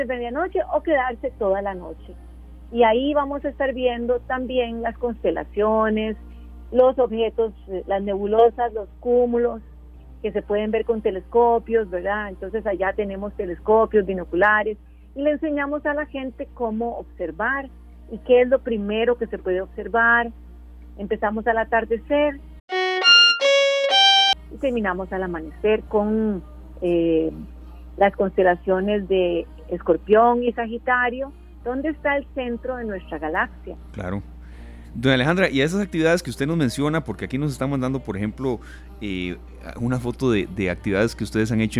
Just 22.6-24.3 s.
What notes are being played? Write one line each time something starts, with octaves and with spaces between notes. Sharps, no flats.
F#4
F6
C#5
G5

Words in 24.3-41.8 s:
y terminamos al amanecer con eh, las constelaciones de Escorpión y Sagitario, donde está el centro de nuestra galaxia. Claro. Doña Alejandra, y esas actividades que usted nos menciona, porque aquí nos están mandando, por ejemplo, eh, una foto de, actividades que ustedes han hecho